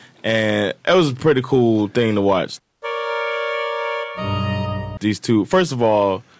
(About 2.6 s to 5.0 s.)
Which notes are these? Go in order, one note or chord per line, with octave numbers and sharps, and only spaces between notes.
A#4 C#5 D5
B1 G2 D#5 A#5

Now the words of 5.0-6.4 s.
These two, first of all,